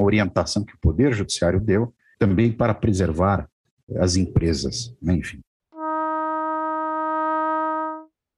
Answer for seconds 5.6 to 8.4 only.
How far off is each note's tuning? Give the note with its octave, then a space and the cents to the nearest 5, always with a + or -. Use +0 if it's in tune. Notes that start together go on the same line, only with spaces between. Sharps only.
D#4 +20